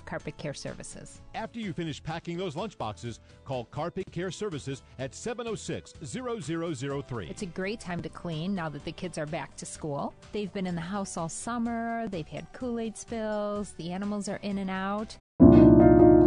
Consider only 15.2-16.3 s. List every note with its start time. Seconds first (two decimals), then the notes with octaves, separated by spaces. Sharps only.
15.40 C2 A#2 F3 D4 E4
15.56 D#4
15.60 D4 E4
15.80 D#4 F4
15.99 D#4 F4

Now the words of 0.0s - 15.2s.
Carpet Care Services. After you finish packing those lunchboxes, call Carpet Care Services at 706 0003. It's a great time to clean now that the kids are back to school. They've been in the house all summer, they've had Kool Aid spills, the animals are in and out.